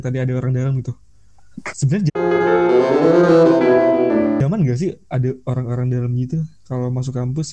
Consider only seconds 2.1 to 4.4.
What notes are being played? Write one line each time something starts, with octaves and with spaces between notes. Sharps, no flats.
F3 G#4
G#4
F3
A4
B2
C3
D3
E3
F3
F3
E3
C3
B2 E4
C3
B2
A2 D4